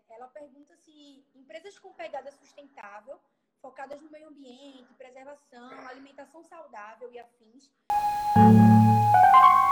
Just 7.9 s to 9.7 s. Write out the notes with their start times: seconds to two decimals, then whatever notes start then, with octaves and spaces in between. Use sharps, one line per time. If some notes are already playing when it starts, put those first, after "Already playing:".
Already playing: G#5
8.36 A2 F#3 A3 G#5
9.14 F#5
9.23 G5
9.34 C6
9.43 C#6